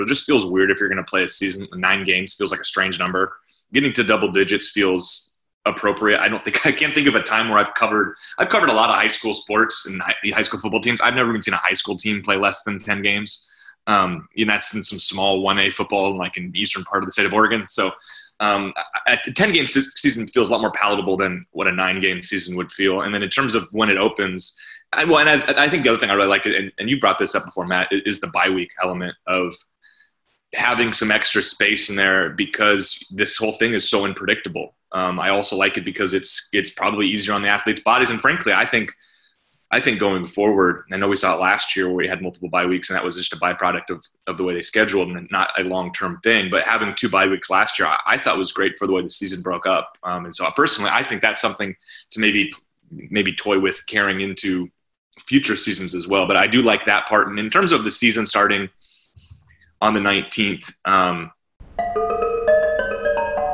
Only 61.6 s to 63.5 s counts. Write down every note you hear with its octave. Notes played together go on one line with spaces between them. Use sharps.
F5
A4
A#4
A#4
D#5
D#5
C#5
A#4
D5
A#5
F#5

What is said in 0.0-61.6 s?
It just feels weird if you're going to play a season. Nine games feels like a strange number. Getting to double digits feels appropriate. I don't think I can't think of a time where I've covered I've covered a lot of high school sports and high, high school football teams. I've never even seen a high school team play less than ten games. Um, and that's in some small one A football, like in the eastern part of the state of Oregon. So, um, a ten game season feels a lot more palatable than what a nine game season would feel. And then in terms of when it opens, I, well, and I, I think the other thing I really like, and, and you brought this up before, Matt, is the bye week element of having some extra space in there because this whole thing is so unpredictable. Um, I also like it because it's it's probably easier on the athletes' bodies, and frankly, I think I think going forward, I know we saw it last year where we had multiple bye weeks, and that was just a byproduct of, of the way they scheduled and not a long term thing. But having two bye weeks last year, I, I, thought was great for the way the season broke up. Um, and so, personally, I think that's something to maybe maybe toy with carrying into future seasons as well. But I do like that part. And in terms of the season starting on the 19th, um,